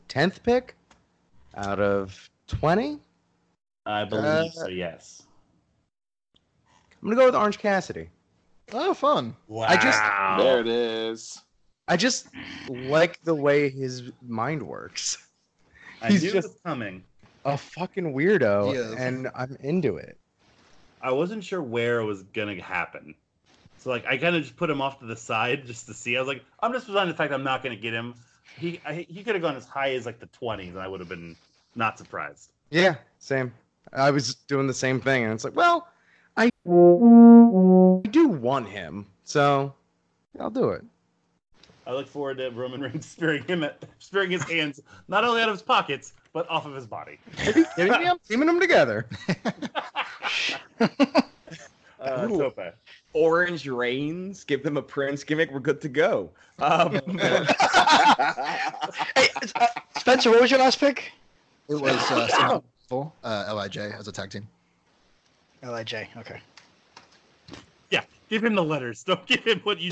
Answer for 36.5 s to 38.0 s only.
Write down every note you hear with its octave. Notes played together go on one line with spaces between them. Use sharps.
F3
A#3
F#3